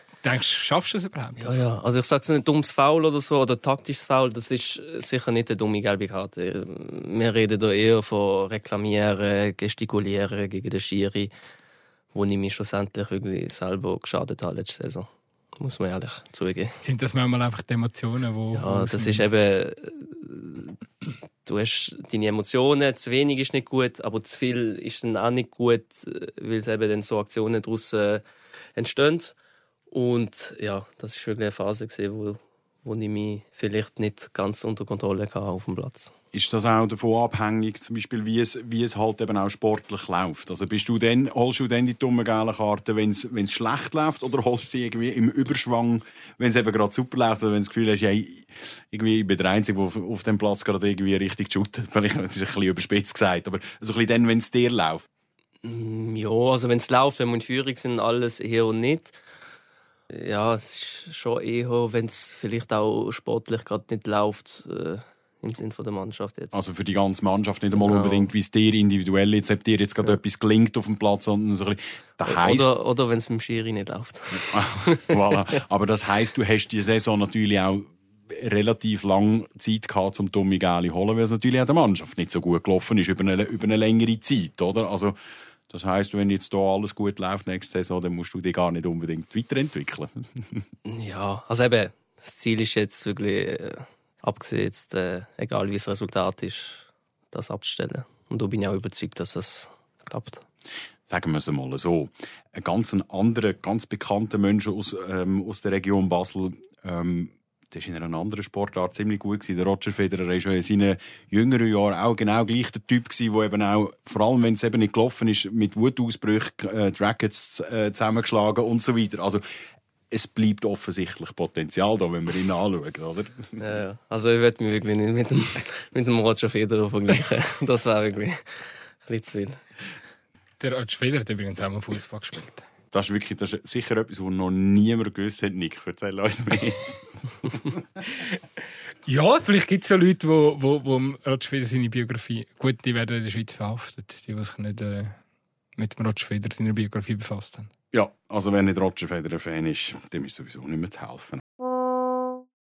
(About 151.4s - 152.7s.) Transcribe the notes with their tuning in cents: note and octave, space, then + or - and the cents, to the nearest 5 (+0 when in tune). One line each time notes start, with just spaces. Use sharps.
B3 +45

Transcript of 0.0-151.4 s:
Denkst du, schaffst du es überhaupt? Ja, ja. Also ich sage es nicht dummes Foul oder so, oder taktisches Foul, das ist sicher nicht eine dumme gelbe Karte. Wir reden da eher von Reklamieren, Gestikulieren gegen den Schiri, wo ich mich schlussendlich wirklich selber geschadet habe letzte Saison. Muss man ehrlich zugeben. Sind das manchmal einfach die Emotionen, wo... Ja, das ist eben... Du hast deine Emotionen, zu wenig ist nicht gut, aber zu viel ist dann auch nicht gut, weil es eben dann so Aktionen daraus äh, entstehen. Und ja, das war wirklich eine Phase, gewesen, wo, wo ich mich vielleicht nicht ganz unter Kontrolle hatte auf dem Platz. Ist das auch davon abhängig, zum Beispiel, wie es, wie es halt eben auch sportlich läuft? Also bist du denn, holst du denn die dummen gelben Karten, wenn es, wenn es schlecht läuft, oder holst du sie irgendwie im Überschwang, wenn es eben gerade super läuft, oder wenn du das Gefühl hast, ja, irgendwie, ich bin der Einzige, der auf, auf dem Platz gerade irgendwie richtig shootet. Vielleicht, das ist ein bisschen überspitzt gesagt, aber so ein bisschen dann, wenn es dir läuft. Mm, ja, also wenn es läuft, wenn wir in Führung sind, alles eher nicht. Ja, es ist schon eher, wenn es vielleicht auch sportlich gerade nicht läuft, äh, im Sinne der Mannschaft jetzt. Also für die ganze Mannschaft nicht einmal genau. unbedingt, wie es dir individuell jetzt, ob dir jetzt gerade ja. etwas gelingt auf dem Platz, sondern so ein bisschen, das heisst, Oder, oder wenn es mit dem Schiri nicht läuft. voilà. Aber das heisst, du hast die Saison natürlich auch relativ lang Zeit gehabt, um Tommy Gäli holen, weil es natürlich auch der Mannschaft nicht so gut gelaufen ist über eine, über eine längere Zeit, oder? Also, das heißt, wenn jetzt hier alles gut läuft nächste Saison, dann musst du dich gar nicht unbedingt weiterentwickeln. ja, also eben, das Ziel ist jetzt wirklich, äh, abgesehen jetzt, äh, egal wie das Resultat ist, das abzustellen. Und da bin ich auch überzeugt, dass das klappt. Sagen wir es mal so. Ein ganz anderer, ganz bekannter Mensch aus, ähm, aus der Region Basel, ähm, der ist in einer anderen Sportart ziemlich gut gewesen. Der Roger Federer war schon in seinen jüngeren Jahren auch genau gleich der Typ gewesen, der eben auch, vor allem wenn es eben nicht gelaufen ist, mit Wutausbrüchen äh, die Rackets äh, zusammengeschlagen und so weiter. Also, es bleibt offensichtlich Potenzial da, wenn wir ihn anschauen, oder? Ja, ja. Also ich würde mich wirklich nicht mit dem, mit dem Roger Federer vergleichen. Das wäre wirklich ein bisschen zu viel. Der Roger Federer hat übrigens auch mal Fußball gespielt. Das ist wirklich das ist sicher etwas, was noch niemand gewusst hat. Nick, erzähl uns mehr. ja, vielleicht gibt es ja Leute, wo, wo, wo Roger Federer seine Biografie, gut, die werden in der Schweiz verhaftet, die, die sich nicht äh, mit Roger Federer seiner Biografie befasst haben. Ja, also wer nicht Roger Federer Fan ist, dem ist sowieso nicht mehr zu helfen